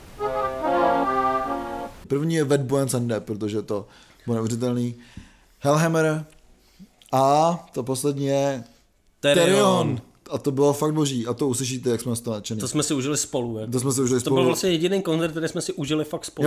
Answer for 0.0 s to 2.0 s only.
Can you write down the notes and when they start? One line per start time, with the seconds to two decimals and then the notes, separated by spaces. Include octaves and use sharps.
0.20 C3 G#4
0.34 G#4
0.41 G4
0.61 F3 A#3 C#4 D#4
0.73 F4
0.82 E4
1.02 C3 G4
1.44 F3 A#3 C#4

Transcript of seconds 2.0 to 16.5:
První je Wet Boy and protože to bude neuvěřitelný. Hellhammer a to poslední je Terion. A to bylo fakt boží. A to uslyšíte, jak jsme z toho nadšený. To jsme si užili spolu. Jak? To jsme si užili spolu. To byl vlastně jediný koncert, který jsme si užili fakt spolu.